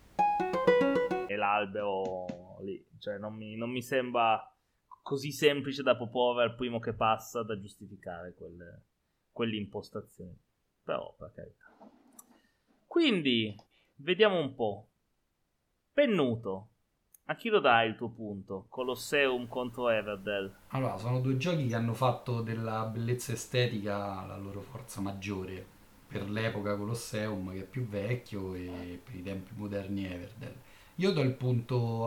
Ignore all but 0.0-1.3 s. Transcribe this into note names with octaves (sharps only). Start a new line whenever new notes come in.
G#5
F#4
C5
B4
C#4
B4
F#4